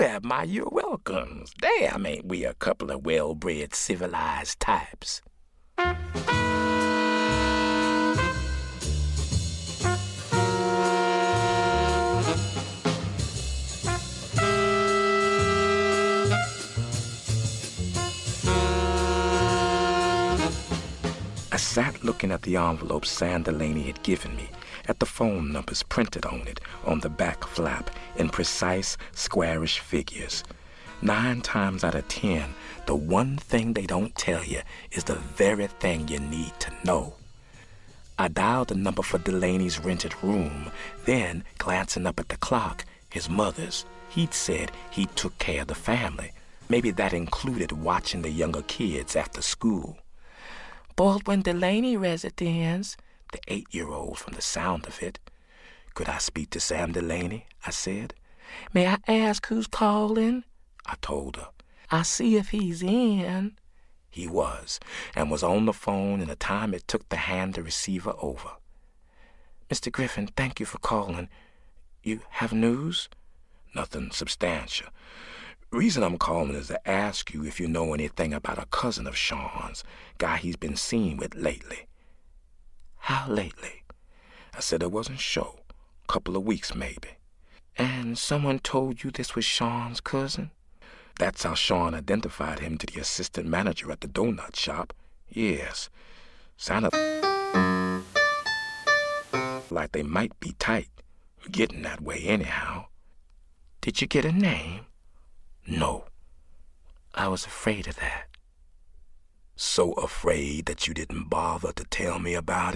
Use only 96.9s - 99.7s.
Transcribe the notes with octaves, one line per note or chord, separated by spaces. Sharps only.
D#4
G4
F#2
D5
A5
D5
C3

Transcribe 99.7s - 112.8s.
like they might be tight. Getting that way anyhow. Did you get a name? No. I was afraid of that. So afraid that you didn't bother to tell me about